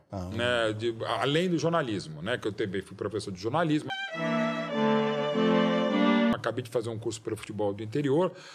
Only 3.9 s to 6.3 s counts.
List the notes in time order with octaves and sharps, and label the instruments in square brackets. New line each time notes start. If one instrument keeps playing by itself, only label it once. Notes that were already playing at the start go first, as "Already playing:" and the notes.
Already playing: [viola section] G5
E3 A#3 D4 E5
D3 A3 C4 D5
F3 A3 C4
G3 A#3 D4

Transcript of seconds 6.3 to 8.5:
Acabei de fazer um curso para futebol do interior.